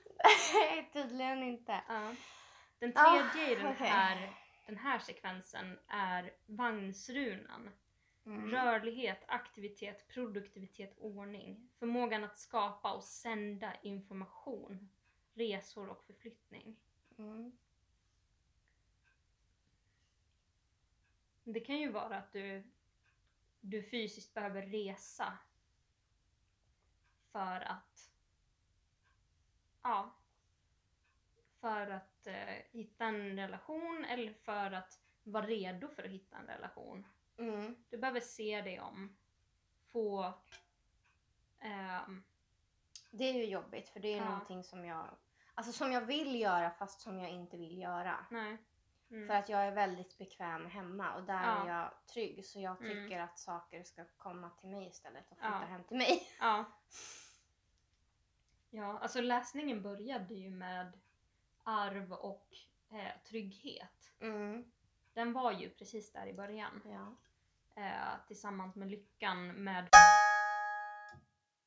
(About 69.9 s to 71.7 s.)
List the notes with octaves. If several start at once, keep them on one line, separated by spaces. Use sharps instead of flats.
D#5 F#5 G#5